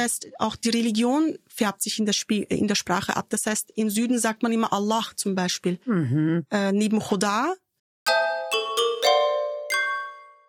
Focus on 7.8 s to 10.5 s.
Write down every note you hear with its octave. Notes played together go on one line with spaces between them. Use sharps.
C5 E5 G#5 A5 D#6 G6
A4 C#6 E7
A#4 D6 F#7 G7
C5 D5 F5 F#5 C6
C#6 G6 C7